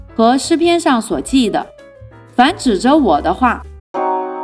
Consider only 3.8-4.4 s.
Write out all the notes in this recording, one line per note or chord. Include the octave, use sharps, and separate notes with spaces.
F#3 C4 D#4 F#4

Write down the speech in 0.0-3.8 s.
和诗篇上所记的，凡指着我的话，